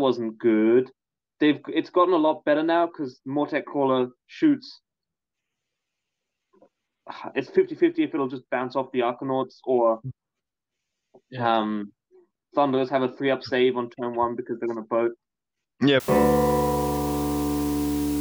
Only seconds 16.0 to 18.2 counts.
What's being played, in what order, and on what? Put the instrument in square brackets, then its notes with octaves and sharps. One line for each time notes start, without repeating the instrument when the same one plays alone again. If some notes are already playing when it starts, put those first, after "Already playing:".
[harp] D2 B4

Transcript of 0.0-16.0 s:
wasn't good. They've it's gotten a lot better now because Mortek Crawler shoots. It's 50-50 if it'll just bounce off the Arkanauts or Yeah. um, Thunderers have a three up save on turn one because they're gonna boat. yeah,